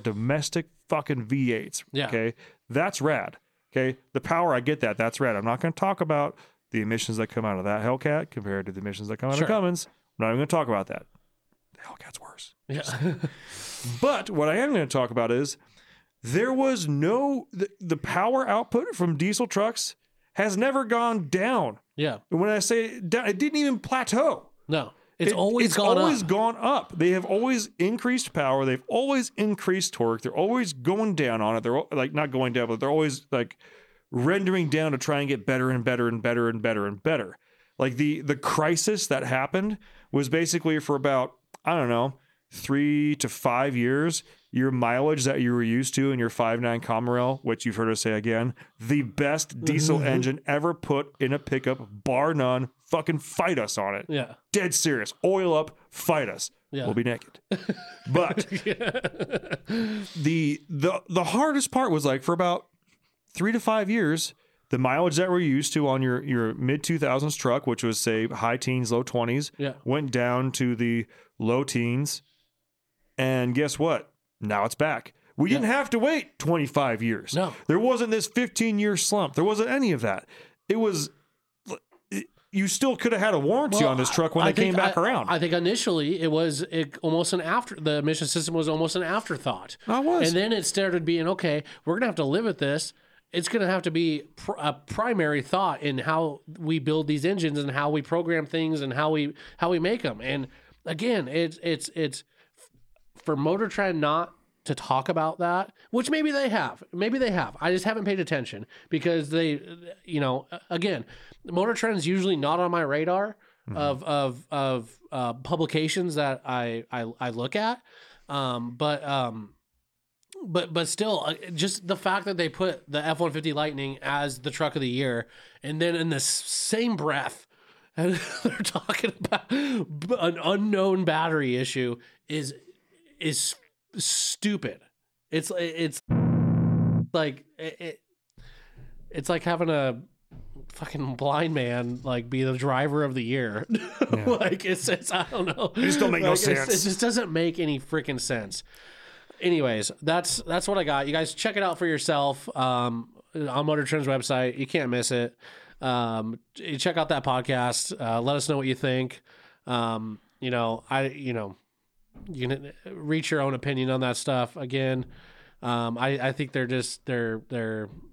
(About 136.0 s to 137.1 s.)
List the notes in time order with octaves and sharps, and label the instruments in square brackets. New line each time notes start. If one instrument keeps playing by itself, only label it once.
[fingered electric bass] A2 C3 E3 A#3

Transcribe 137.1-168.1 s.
like it, it- it's like having a fucking blind man like be the driver of the year. like it's, it's I don't know. It just don't make no sense. It just doesn't make any freaking sense. Anyways, that's that's what I got. You guys check it out for yourself um, on Motor Trend's website. You can't miss it. Um, check out that podcast. Uh, let us know what you think. Um, you know, I you know you can reach your own opinion on that stuff. Again um i i think they're just they're they're